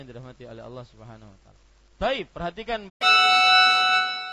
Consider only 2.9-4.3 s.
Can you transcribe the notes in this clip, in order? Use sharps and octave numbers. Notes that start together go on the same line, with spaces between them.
F#5 E6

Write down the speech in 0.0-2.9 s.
yang dirahmati oleh Allah Subhanahu wa taala. Baik, perhatikan